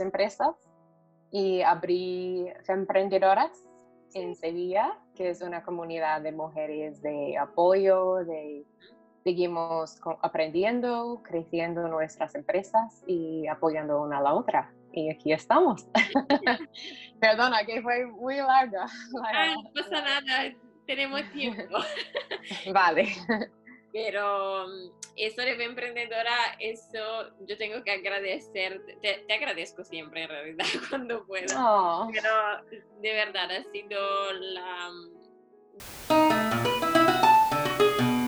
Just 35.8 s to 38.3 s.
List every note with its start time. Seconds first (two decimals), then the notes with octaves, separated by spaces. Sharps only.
36.10 D#4
36.30 A3
36.51 A#2
36.65 B4
36.82 E4
36.95 E4
37.08 F#4
37.23 A5
37.51 D3
37.65 F#4
37.80 G#4
37.98 B2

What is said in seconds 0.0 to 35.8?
empresas y abrí Emprendedoras en Sevilla, que es una comunidad de mujeres de apoyo, de seguimos aprendiendo, creciendo nuestras empresas y apoyando una a la otra. Y aquí estamos. Perdona, que fue muy larga. no pasa nada, tenemos tiempo. vale. Pero mm, eso de emprendedora, eso yo tengo que agradecer, te, agradezco siempre en realidad cuando puedo. Oh. Pero de verdad ha sido la mm,